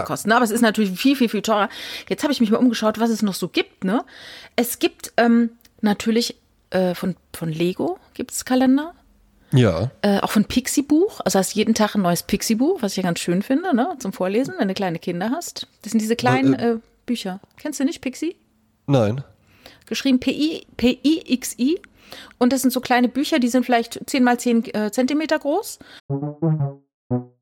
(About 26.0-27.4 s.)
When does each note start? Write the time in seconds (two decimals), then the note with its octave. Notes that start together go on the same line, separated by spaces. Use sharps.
26.10 C#3
26.22 D3
26.42 E3
26.47 D#3
26.60 C#3
27.11 B2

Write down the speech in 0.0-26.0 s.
sie kosten. ne? Aber es ist natürlich viel, viel, viel teurer. Jetzt habe ich mich mal umgeschaut, was es noch so gibt. Ne? Es gibt ähm, natürlich äh, von, von Lego gibt's Kalender. Ja. Äh, auch von Pixie-Buch. Also hast jeden Tag ein neues Pixie-Buch, was ich ja ganz schön finde, ne? zum Vorlesen, wenn du kleine Kinder hast. Das sind diese kleinen äh, äh, Bücher. Kennst du nicht Pixie? Nein. Geschrieben P-I- P-I-X-I. Und das sind so kleine Bücher, die sind vielleicht 10 mal 10 äh, Zentimeter groß.